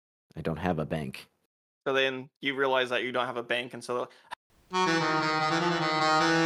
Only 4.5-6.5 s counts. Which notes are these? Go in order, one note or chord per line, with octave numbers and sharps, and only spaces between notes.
F#3
E3
D#3
D#3
D#3
E3
F3
E3
D#3
D#3
E3